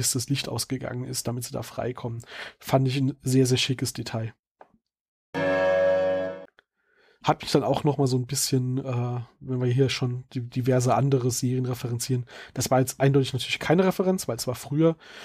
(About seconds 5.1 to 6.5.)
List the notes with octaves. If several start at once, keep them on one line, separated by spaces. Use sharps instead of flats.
F#2 E3